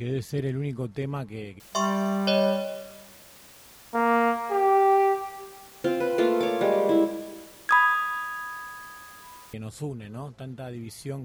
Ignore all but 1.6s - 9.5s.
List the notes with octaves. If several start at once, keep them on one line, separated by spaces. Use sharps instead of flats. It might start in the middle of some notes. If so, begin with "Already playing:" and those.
G3 E5 C6 C#6
C#5 D#5
A#3
G4
C4 F4
B4
A3 A#3 F4
C#5 D6
G3 G#3
E4
B5 D#6 G#6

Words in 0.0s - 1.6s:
debe ser el único tema que,